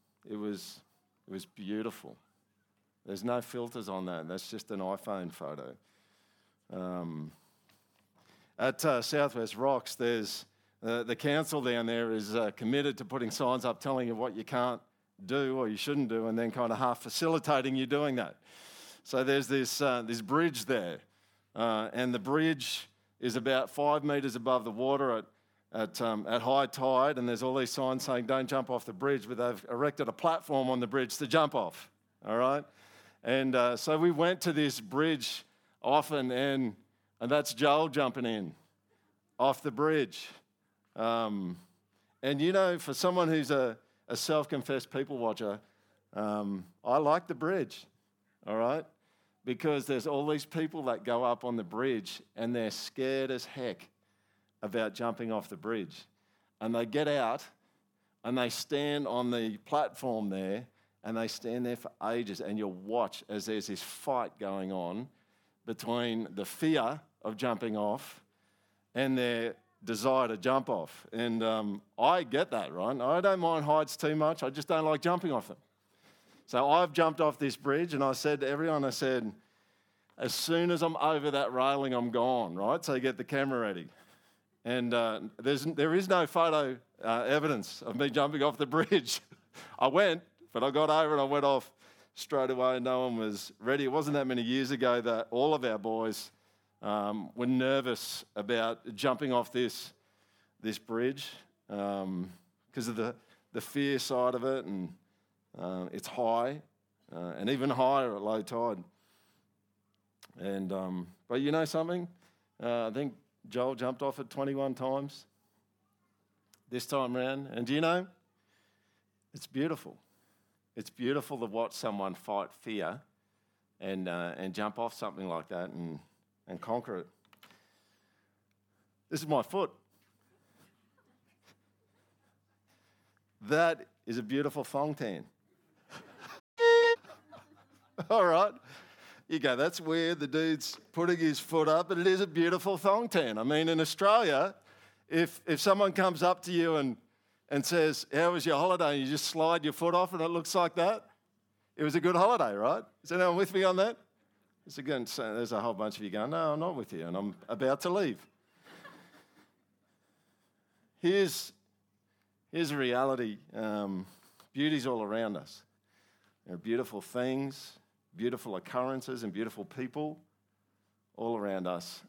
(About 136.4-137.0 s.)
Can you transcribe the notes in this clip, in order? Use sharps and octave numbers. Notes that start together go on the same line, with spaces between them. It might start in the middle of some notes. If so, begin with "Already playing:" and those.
A#4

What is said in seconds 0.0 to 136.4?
it was it was beautiful. There's no filters on that. That's just an iPhone photo. Um, at uh, Southwest Rocks, there's uh, the council down there is uh, committed to putting signs up telling you what you can't do or you shouldn't do, and then kind of half facilitating you doing that. So there's this uh, this bridge there, uh, and the bridge is about five metres above the water at at, um, at high tide, and there's all these signs saying don't jump off the bridge, but they've erected a platform on the bridge to jump off. All right. And uh, so we went to this bridge often, and, and that's Joel jumping in off the bridge. Um, and you know, for someone who's a, a self confessed people watcher, um, I like the bridge, all right? Because there's all these people that go up on the bridge and they're scared as heck about jumping off the bridge. And they get out and they stand on the platform there and they stand there for ages, and you'll watch as there's this fight going on between the fear of jumping off and their desire to jump off. And um, I get that, right? I don't mind heights too much. I just don't like jumping off them. So I've jumped off this bridge and I said to everyone, I said, as soon as I'm over that railing, I'm gone, right? So get the camera ready. And uh, there's, there is no photo uh, evidence of me jumping off the bridge. I went, but I got over and I went off straight away. No one was ready. It wasn't that many years ago that all of our boys um, were nervous about jumping off this, this bridge because um, of the, the fear side of it, and uh, it's high uh, and even higher at low tide. And um, but you know something, uh, I think Joel jumped off it 21 times this time around, and do you know, it's beautiful. It's beautiful to watch someone fight fear and uh, and jump off something like that and and conquer it. This is my foot. That is a beautiful thong tan.